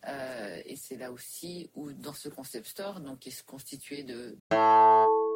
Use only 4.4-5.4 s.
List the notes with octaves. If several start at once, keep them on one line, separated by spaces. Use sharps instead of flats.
A2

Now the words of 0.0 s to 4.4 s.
Euh, et c'est là aussi où, dans ce concept store, donc qui est constitué de,